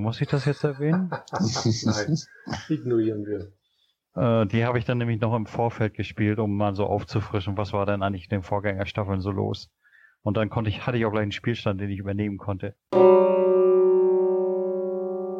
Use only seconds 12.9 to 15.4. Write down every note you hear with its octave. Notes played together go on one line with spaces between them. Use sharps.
F#3 G3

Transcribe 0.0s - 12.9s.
Muss ich das jetzt erwähnen? Nein, ignorieren wir. Äh, die habe ich dann nämlich noch im Vorfeld gespielt, um mal so aufzufrischen, was war denn eigentlich in den Vorgängerstaffeln so los. Und dann konnte ich, hatte ich auch gleich einen Spielstand, den ich übernehmen konnte.